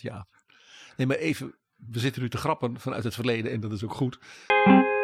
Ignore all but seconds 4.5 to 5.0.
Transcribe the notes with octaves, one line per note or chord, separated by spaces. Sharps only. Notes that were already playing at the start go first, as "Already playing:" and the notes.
Already playing: G#4 C5
G3 C4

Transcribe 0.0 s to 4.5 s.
ja. Nee, maar even, we zitten nu te grappen vanuit het verleden en dat is ook goed.